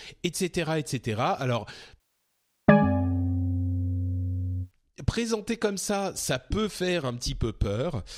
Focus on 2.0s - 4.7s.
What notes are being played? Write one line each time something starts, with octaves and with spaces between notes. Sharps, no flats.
D#3 G3 G#3 D5 G#5
F#2 C4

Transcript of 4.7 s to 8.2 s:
présenté comme ça, ça peut faire un petit peu peur.